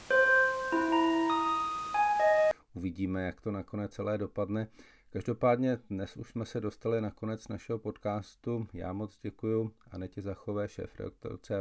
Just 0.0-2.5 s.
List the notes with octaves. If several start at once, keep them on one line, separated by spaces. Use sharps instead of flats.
C5
E4
A#5
D#6
G#5
D#5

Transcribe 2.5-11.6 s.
uvidíme, jak to nakonec celé dopadne. Každopádně dnes už jsme se dostali na konec našeho podcastu. Já moc děkuji Anetě Zachové, šéf redaktorce